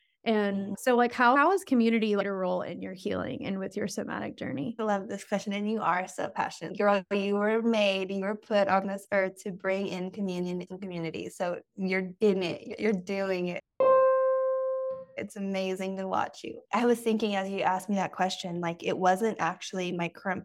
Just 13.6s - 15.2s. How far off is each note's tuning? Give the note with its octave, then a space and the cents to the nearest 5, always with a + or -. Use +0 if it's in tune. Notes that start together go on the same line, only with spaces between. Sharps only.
C5 +5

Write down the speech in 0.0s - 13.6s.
And mm-hmm. so, like, how how is community like a role in your healing and with your somatic journey? I love this question, and you are so passionate. You're you were made, you were put on this earth to bring in communion and community. So you're in it, you're doing it.